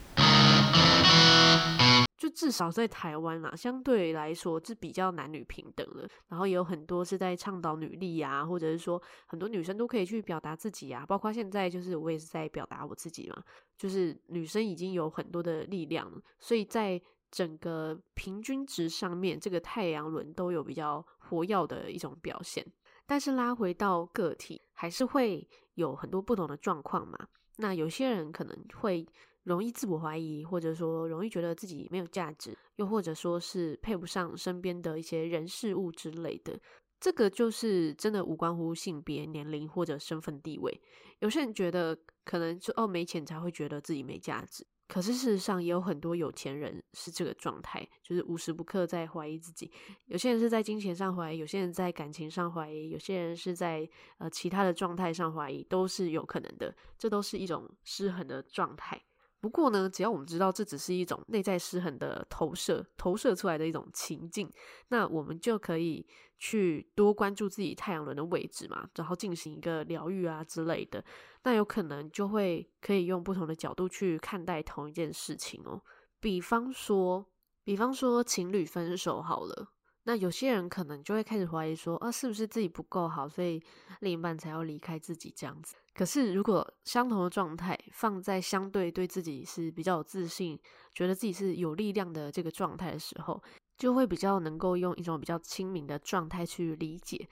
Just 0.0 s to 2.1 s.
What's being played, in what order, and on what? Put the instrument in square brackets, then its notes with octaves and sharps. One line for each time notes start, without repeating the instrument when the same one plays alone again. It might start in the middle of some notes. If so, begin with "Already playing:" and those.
[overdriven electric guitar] C#2 D#3
F2 E3
E3 F#4
B2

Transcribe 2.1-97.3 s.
就至少在台湾啦，相对来说是比较男女平等的。然后也有很多是在倡导女力啊，或者是说很多女生都可以去表达自己啊。包括现在就是我也是在表达我自己嘛，就是女生已经有很多的力量了，所以在整个平均值上面，这个太阳轮都有比较活跃的一种表现。但是拉回到个体，还是会有很多不同的状况嘛。那有些人可能会。容易自我怀疑，或者说容易觉得自己没有价值，又或者说是配不上身边的一些人事物之类的。这个就是真的无关乎性别、年龄或者身份地位。有些人觉得可能就哦没钱才会觉得自己没价值，可是事实上也有很多有钱人是这个状态，就是无时不刻在怀疑自己。有些人是在金钱上怀疑，有些人在感情上怀疑，有些人是在呃其他的状态上怀疑，都是有可能的。这都是一种失衡的状态。不过呢，只要我们知道这只是一种内在失衡的投射，投射出来的一种情境，那我们就可以去多关注自己太阳轮的位置嘛，然后进行一个疗愈啊之类的。那有可能就会可以用不同的角度去看待同一件事情哦。比方说，比方说情侣分手好了。那有些人可能就会开始怀疑说，啊，是不是自己不够好，所以另一半才要离开自己这样子？可是如果相同的状态放在相对对自己是比较有自信，觉得自己是有力量的这个状态的时候，就会比较能够用一种比较亲民的状态去理解，